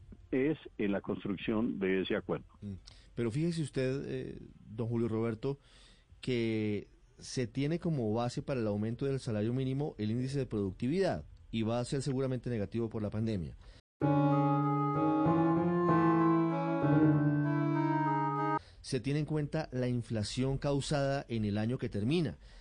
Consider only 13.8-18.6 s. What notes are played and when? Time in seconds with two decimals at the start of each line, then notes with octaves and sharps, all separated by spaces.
14.01 D3 C#4
14.32 G#4
14.63 G#4
14.94 D#3 C#4
15.25 E3 F4
15.56 F3 F4
15.88 E3 A3
16.19 E4
16.51 C#4
16.82 D3 A3
16.92 D#3
17.02 D3
17.13 A3
17.44 E4
17.74 D#4
18.06 G#4
18.37 D#4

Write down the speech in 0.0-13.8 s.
es en la construcción de ese acuerdo. Pero fíjese usted, eh, don Julio Roberto, que se tiene como base para el aumento del salario mínimo el índice de productividad y va a ser seguramente negativo por la pandemia.